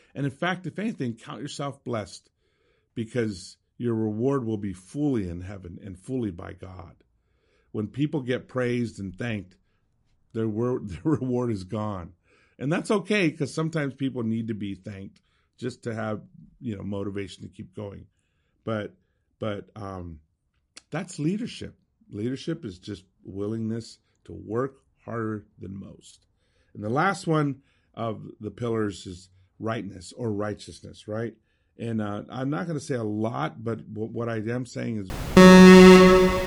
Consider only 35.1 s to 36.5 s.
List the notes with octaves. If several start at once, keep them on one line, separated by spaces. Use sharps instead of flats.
F#3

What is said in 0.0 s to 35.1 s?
And in fact, if anything, count yourself blessed because your reward will be fully in heaven and fully by God. When people get praised and thanked, their, their reward is gone. And that's okay because sometimes people need to be thanked just to have, you know, motivation to keep going. But, but, um, that's leadership. Leadership is just willingness to work harder than most. And the last one of the pillars is rightness or righteousness, right? And uh, I'm not going to say a lot, but what I am saying is